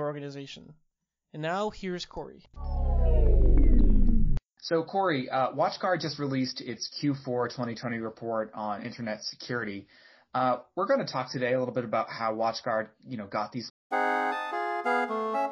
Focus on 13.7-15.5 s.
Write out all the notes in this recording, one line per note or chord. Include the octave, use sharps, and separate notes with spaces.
C4 D#4 G#4 F#5
A5 D#6
F4 G#4
B3 G#4 F5
A3
C#4 E5